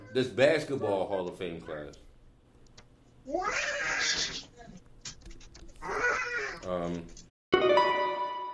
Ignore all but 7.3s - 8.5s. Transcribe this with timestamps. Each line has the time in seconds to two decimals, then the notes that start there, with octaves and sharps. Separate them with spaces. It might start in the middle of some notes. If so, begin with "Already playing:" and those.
7.54 F#4
7.62 D#5
7.69 D5
7.77 B5